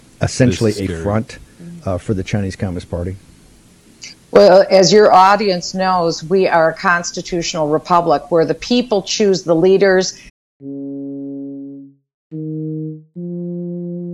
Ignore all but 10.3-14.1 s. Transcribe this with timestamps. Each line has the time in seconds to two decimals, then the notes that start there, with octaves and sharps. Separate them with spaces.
10.62 C#3
12.32 D#3
13.16 F3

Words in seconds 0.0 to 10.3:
essentially, a front uh, for the Chinese Communist Party. Well, as your audience knows, we are a constitutional republic where the people choose the leaders